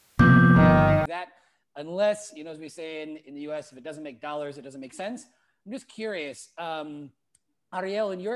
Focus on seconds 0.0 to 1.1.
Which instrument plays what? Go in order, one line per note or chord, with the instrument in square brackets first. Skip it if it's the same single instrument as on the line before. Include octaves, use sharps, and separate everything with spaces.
[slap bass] C3 A#3 [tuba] F3 [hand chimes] B3 D6 G6
[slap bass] G1 [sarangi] D#3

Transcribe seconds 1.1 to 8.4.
that, unless, you know, as we say in, in the US, if it doesn't make dollars, it doesn't make sense. I'm just curious, um, Ariel, in your